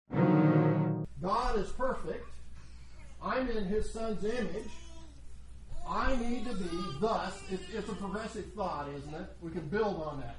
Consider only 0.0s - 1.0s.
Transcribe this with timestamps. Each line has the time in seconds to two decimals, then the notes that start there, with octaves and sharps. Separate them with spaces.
0.12 A#2 D3 D#3 F3 F#3